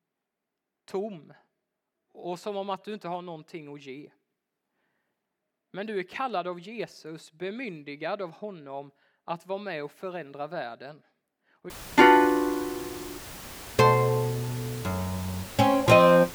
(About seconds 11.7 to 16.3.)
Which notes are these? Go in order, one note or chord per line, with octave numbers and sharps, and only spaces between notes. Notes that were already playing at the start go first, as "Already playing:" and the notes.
D4 F4 F#4 B4
B2 A4 C5
F#2
C4 C#4
F3 C4 D#5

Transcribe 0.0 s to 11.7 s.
tom och som om att du inte har någonting att ge. Men du är kallad av Jesus, bemyndigad av honom att vara med och förändra världen. Och